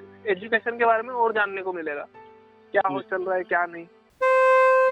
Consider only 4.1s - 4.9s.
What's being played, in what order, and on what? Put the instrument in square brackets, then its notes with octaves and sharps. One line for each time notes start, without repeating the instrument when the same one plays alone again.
[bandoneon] C5